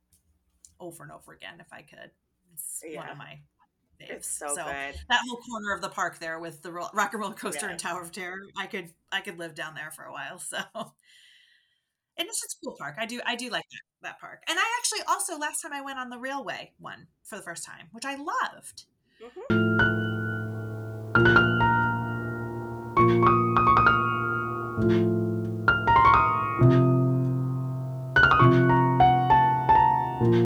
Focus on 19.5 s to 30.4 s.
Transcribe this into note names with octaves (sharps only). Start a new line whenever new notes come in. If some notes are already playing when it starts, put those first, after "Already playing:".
Already playing: A2 F3 F6
F#6
A#2 F3 F6
F#6
F6
A#5
A#2 F3 C#6
C#6
D#6
D#6
C#6
D#6
F6
A2 F3
F6
A#5
C6
C#6
D#6
C3 F3
F#6
F6
D#6
C3 F3 C#6
A#5
F#5
A5
A5
A#5
A#2 F3